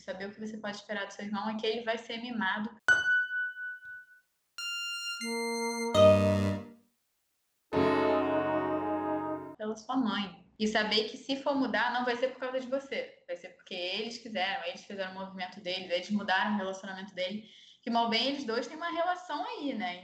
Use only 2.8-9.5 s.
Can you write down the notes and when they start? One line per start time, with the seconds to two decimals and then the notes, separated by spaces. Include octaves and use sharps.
2.88 F#6
4.58 F6
5.21 A#3 C7
5.94 G2 D#5
7.73 F#2 C#3 F#3 G#3 A3 D#4 A4
8.21 F#4
8.78 G#4